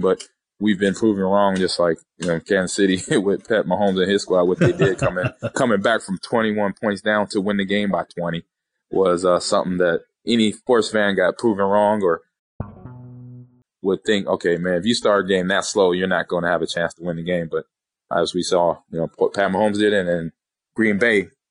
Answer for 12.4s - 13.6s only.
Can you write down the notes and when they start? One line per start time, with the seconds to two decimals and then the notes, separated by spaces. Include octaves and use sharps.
12.60 G2
12.68 A3
12.76 F#3
12.85 B2